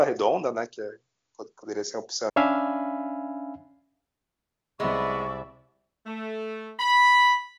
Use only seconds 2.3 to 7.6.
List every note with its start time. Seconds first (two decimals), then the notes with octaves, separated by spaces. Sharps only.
2.36 C#4 D4 E5 F5 G#5 B5
4.80 C2 G#3 B3 G#4 D5 E5 B5 C#6
6.06 A3
6.78 B5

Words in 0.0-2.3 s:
redonda, né? Que é- poderia ser uma opção